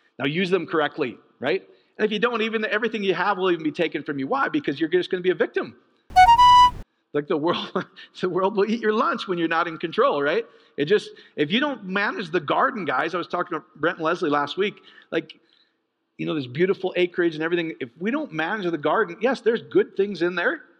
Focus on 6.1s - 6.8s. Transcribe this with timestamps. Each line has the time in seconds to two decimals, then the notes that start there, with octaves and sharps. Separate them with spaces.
6.16 F#5
6.27 A#5
6.38 B5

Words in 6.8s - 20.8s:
Like the world, the world will eat your lunch when you're not in control, right? It just, if you don't manage the garden, guys, I was talking to Brent and Leslie last week, like, you know, this beautiful acreage and everything. If we don't manage the garden, yes, there's good things in there.